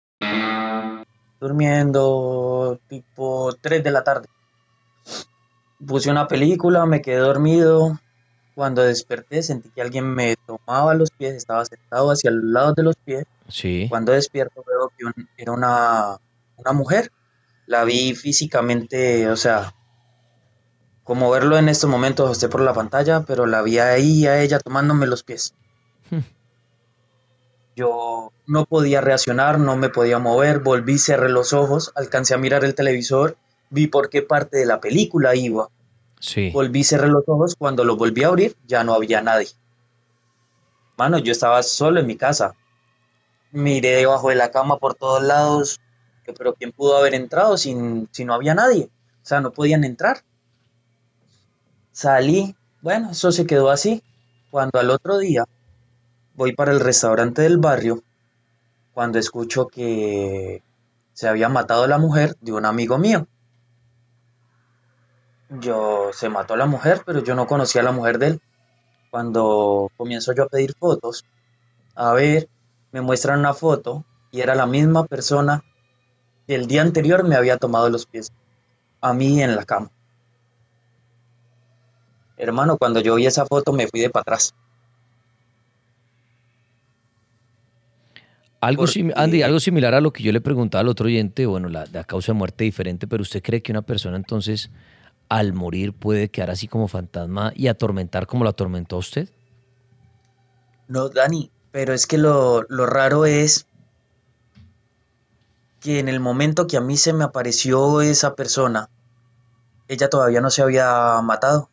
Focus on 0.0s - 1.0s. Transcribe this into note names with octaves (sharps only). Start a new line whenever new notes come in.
G#2
A2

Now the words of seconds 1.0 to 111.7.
durmiendo tipo 3 de la tarde. Puse una película, me quedé dormido. Cuando desperté sentí que alguien me tomaba los pies, estaba sentado hacia el lado de los pies. Sí. Cuando despierto veo que era una una mujer. La vi físicamente, o sea, como verlo en estos momentos esté por la pantalla, pero la vi ahí a ella tomándome los pies. Yo no podía reaccionar, no me podía mover, volví, cerré los ojos, alcancé a mirar el televisor, vi por qué parte de la película iba. Sí. Volví, cerré los ojos, cuando lo volví a abrir ya no había nadie. Mano, yo estaba solo en mi casa. Miré debajo de la cama por todos lados, pero ¿quién pudo haber entrado si, si no había nadie? O sea, no podían entrar. Salí, bueno, eso se quedó así. Cuando al otro día voy para el restaurante del barrio, cuando escucho que se había matado la mujer de un amigo mío. Yo se mató la mujer, pero yo no conocía a la mujer de él. Cuando comienzo yo a pedir fotos, a ver, me muestran una foto y era la misma persona el día anterior me había tomado los pies a mí en la cama. Hermano, cuando yo vi esa foto me fui de para atrás. Algo, Andy, algo similar a lo que yo le preguntaba al otro oyente, bueno, la, la causa de muerte diferente, pero ¿usted cree que una persona entonces al morir puede quedar así como fantasma y atormentar como lo atormentó a usted? No, Dani, pero es que lo, lo raro es que en el momento que a mí se me apareció esa persona, ella todavía no se había matado,